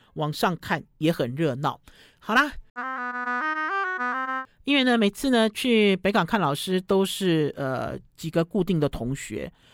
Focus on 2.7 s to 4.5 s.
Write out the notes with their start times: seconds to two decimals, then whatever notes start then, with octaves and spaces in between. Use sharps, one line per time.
2.77 B3
2.82 C4
2.97 B3
3.12 B3
3.26 B3
3.41 D#4
3.54 D#4
3.69 G4
3.84 F#4
3.98 B3
4.13 C4
4.26 C4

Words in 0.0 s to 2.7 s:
往上看也很热闹。好啦，